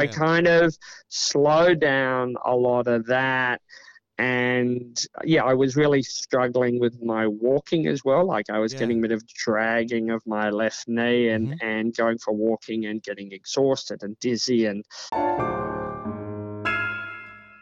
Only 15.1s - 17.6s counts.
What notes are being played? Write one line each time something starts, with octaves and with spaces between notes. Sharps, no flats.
D4 F4 C#5 E5 F#5 A5
D1 C5 D6
G#2
E6 F6 G#6 C7 D#7 E7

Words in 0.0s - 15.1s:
I kind of slowed down a lot of that and yeah, I was really struggling with my walking as well. Like I was yeah. getting a bit of dragging of my left knee and, mm-hmm. and going for walking and getting exhausted and dizzy and